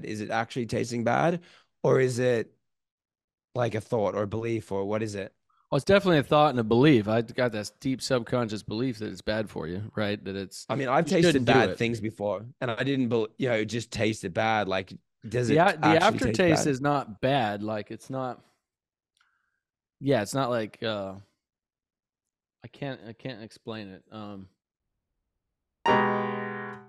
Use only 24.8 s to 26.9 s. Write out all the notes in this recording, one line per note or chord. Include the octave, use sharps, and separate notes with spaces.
B2 G#3 G4 A#5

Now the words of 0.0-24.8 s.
Is it actually tasting bad, or is it like a thought or a belief, or what is it? well, it's definitely a thought and a belief. I got this deep subconscious belief that it's bad for you, right? That it's I mean, I've tasted bad things before, and I didn't, bel you know, it just tasted bad. Like, does it? the, a- the aftertaste is not bad. Like it's not. Yeah, it's not like uh I can't I can't explain it. Um